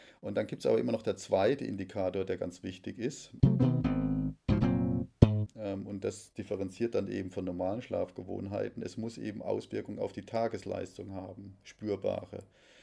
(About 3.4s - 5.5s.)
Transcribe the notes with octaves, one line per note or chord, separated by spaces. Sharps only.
C3 F#3 A3
B2 D#3 B3 C4
G#1 B3 C4
C2 G#2 B2 F3
F1 A#2 F#3 C4
G#2